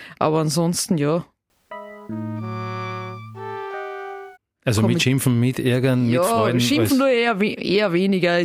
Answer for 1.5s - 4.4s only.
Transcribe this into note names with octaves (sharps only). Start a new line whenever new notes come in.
G#3 D#5 E5 B5
A2 D#4
F#3 D6
G4 A4
D#5 F#5 G5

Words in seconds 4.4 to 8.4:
also mit Schimpfen, mit Ärgern, ja, mit Freuden? Schimpfen nur eher, eher weniger.